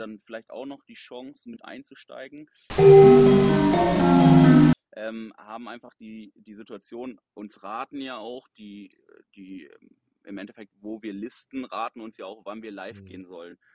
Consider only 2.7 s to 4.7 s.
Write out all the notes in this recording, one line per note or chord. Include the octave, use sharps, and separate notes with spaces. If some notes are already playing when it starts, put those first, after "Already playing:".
D3 G4 G5
G#3 B3
G3 D#5
D4
F3 F4 F5
G#3 C4
D#3 D#5
B3 D4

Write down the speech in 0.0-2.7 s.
dann vielleicht auch noch die Chance mit einzusteigen,